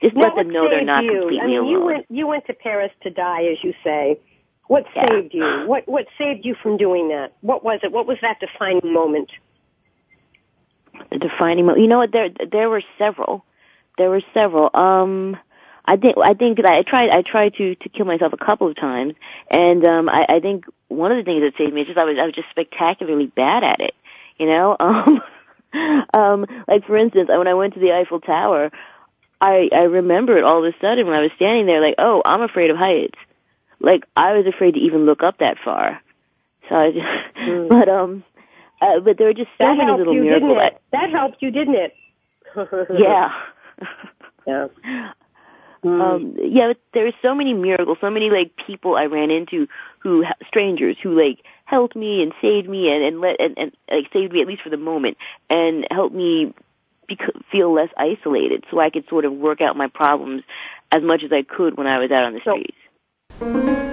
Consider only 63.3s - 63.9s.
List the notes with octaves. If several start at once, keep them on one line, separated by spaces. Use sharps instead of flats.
A#3
C4
C#4